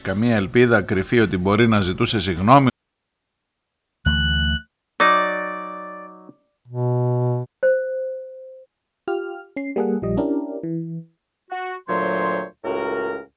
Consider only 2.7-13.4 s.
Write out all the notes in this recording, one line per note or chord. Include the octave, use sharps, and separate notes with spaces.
D2 E3 A3 F#6
F#3 D#4 D5
B2
C5
F4 G4 F6
C#4 C7
G3 A#3 G#4 A4 F#5
A#1 F3 G3 D#5
C#4 D4 E4 G4 A#4
E3
F#4
D2 A#2 F#3 C5 C#5 C6
C#2 A2 F#4 A#4